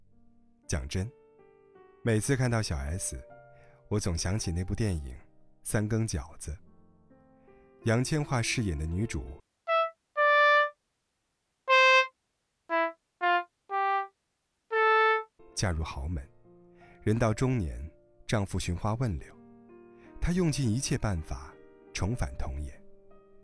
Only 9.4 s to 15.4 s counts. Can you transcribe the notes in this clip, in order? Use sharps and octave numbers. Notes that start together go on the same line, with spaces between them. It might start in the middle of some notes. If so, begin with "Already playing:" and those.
E5
D5
C5
E4
F4
G4
A4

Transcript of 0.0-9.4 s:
讲真，每次看到小 S，我总想起那部电影《三更饺子》。杨千嬅饰演的女主